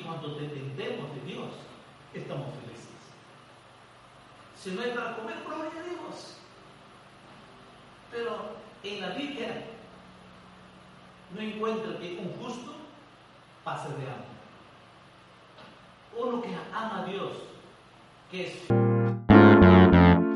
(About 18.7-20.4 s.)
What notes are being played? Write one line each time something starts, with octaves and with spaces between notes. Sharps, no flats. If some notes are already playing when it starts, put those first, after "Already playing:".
Already playing: A#2 G3 C4 F4
G#2 A3 C#4 F4
F#2
F2